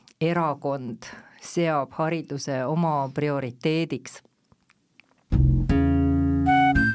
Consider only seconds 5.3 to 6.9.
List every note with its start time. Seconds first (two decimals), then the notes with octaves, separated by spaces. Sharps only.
5.32 F1 C2
5.69 E2 C#3
6.46 F#5
6.75 A2 G6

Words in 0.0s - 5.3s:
erakond seab hariduse oma prioriteediks